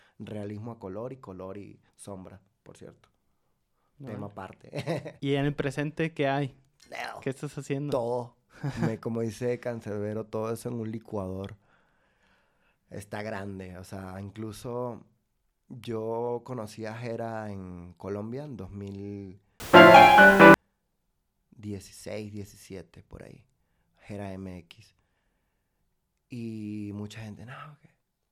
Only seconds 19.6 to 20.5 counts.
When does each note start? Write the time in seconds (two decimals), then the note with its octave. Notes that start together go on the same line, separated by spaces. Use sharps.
19.73 A2 F3 E4 C#5 F5
19.94 G5 G#5
20.18 G3 F#6
20.40 E3 G3 D4 B4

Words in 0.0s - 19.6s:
realismo a color y color y sombra, por cierto. No, Tema aparte. Y en el presente, ¿qué hay? No, ¿Qué estás haciendo? todo. Me- como dice Cancerbero, todo eso en un licuador. Está grande. O sea, incluso yo conocí a Jera en Colombia en